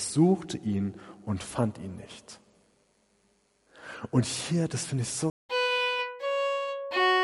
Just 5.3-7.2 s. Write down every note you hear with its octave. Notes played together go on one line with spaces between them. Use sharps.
B4
C#5
F#4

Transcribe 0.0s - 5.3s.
suchte ihn und fand ihn nicht. Und hier, das finde ich so